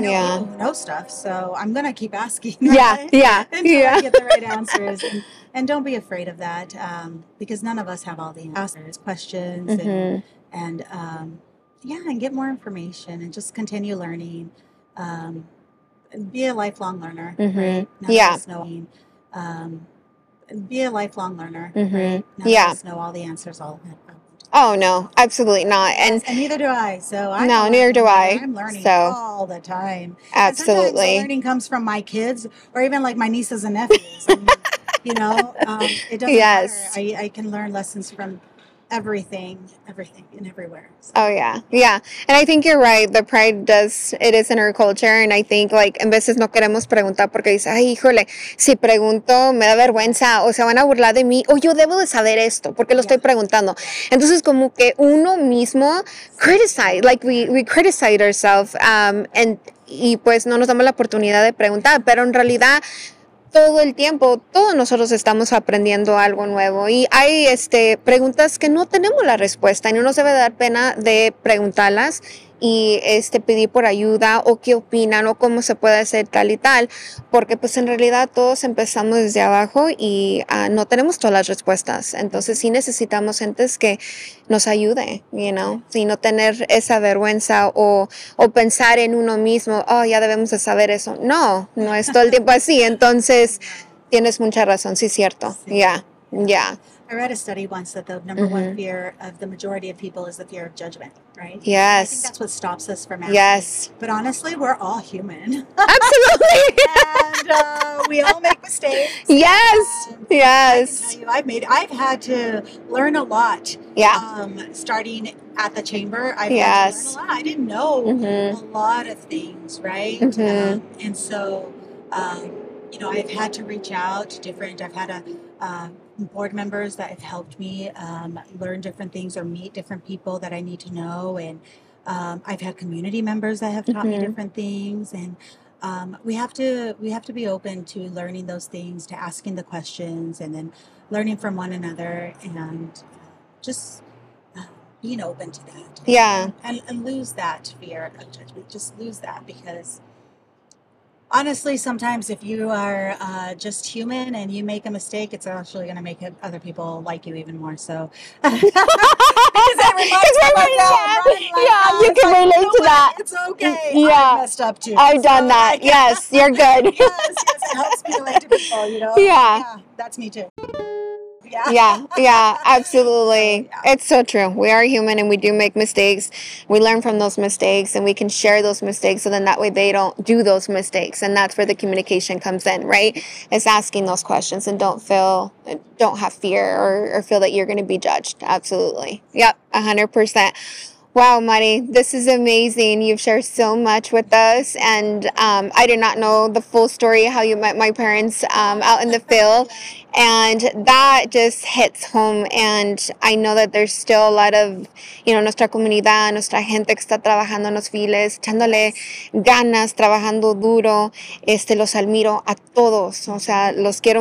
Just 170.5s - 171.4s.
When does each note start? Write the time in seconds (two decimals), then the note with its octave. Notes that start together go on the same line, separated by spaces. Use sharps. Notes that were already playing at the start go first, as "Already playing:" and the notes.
170.58 A4
170.63 B4
170.69 A#4
170.74 D5
170.79 G#4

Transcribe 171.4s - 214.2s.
Yeah. yeah, yeah, absolutely. Yeah. It's so true. We are human and we do make mistakes. We learn from those mistakes and we can share those mistakes so then that way they don't do those mistakes. And that's where the communication comes in, right? It's asking those questions and don't feel, don't have fear or, or feel that you're going to be judged. Absolutely. Yep, A 100%. Wow, Mari, this is amazing. You've shared so much with us, and um, I did not know the full story how you met my parents um, out in the field, and that just hits home. And I know that there's still a lot of, you know, nuestra comunidad, nuestra gente que está trabajando en los files, echándole ganas, trabajando duro. Este, los admiro a todos, o sea, los quiero